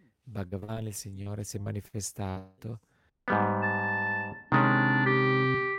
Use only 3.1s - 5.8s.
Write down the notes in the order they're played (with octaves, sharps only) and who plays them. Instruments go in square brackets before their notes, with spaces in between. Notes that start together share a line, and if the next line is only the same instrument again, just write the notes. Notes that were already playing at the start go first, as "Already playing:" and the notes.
[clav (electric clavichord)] G#2 G3 B3
[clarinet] A5
[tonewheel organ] C3 [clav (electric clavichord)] D#3 G#3 C#4 [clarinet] D4
[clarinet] G4